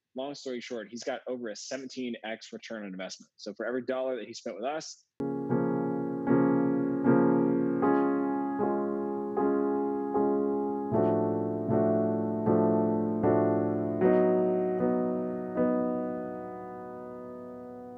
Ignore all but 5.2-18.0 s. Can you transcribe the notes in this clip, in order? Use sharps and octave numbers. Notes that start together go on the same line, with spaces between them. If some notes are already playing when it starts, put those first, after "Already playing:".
Already playing: C#3 F3 A#3 C#4
C#3 F3 A#3 C#4
C#3 F3 A#3 C#4
C#3 F3 A#3 C#4
G#3 C#4 F4 G#4
G#3 C#4 F4 G#4
G#3 C#4 F4 G#4
G#3 C#4 F4 G#4
A2 F3 A3 D4 F#4
A2 F3 A3 D4 F#4
A2 F3 A3 D4 F#4
A2 F3 A3 D4 F#4
F#3 B3 D#4
F#3 B3 D#4
F#3 B3 D#4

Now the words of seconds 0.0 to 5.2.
Long story short, he's got over a 17x return on investment. So for every dollar that he spent with us,